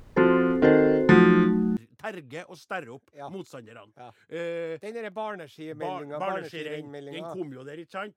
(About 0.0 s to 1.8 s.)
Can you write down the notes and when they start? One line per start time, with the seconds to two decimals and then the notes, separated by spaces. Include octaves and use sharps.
0.16 F3 C4 F#4 A4 C5
0.62 D#3 C4 F#4 A4 C5
1.09 F3 F#3 A3 D#4 F#4